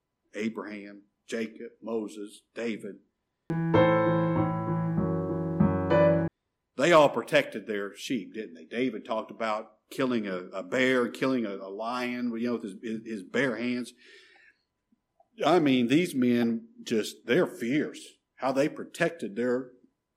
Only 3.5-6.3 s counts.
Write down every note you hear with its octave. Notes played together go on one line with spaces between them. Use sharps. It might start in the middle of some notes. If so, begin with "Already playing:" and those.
Already playing: E3
A2 A4 C5
E3
A2
E3
F#2
E3
F#2
E3 B4 D5